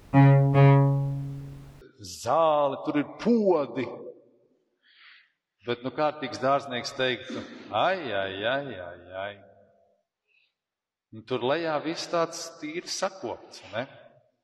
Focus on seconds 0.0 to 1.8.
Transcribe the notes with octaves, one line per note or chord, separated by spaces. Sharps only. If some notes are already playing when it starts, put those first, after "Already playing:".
C#3
C#3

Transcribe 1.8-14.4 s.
zāle, tur ir podi. Bet, nu, kārtīgs dārznieks teiktu, ai, ai, ai, ai, ai. Un tur lejā viss tāds tīri sakopts, ne?